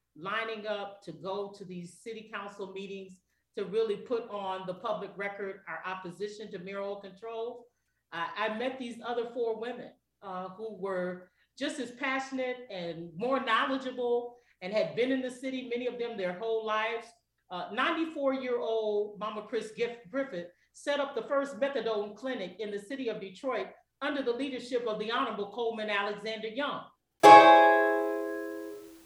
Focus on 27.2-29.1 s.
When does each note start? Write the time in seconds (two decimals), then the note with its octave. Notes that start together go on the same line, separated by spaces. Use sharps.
27.23 E4 G#4 C5 C#5